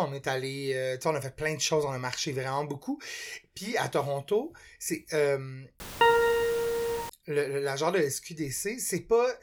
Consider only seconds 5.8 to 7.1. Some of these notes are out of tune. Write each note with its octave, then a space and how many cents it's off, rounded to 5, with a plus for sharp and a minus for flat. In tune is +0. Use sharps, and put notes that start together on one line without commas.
A#4 +0 A#5 +0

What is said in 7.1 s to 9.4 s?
le, genre de SQDC, c'est pas,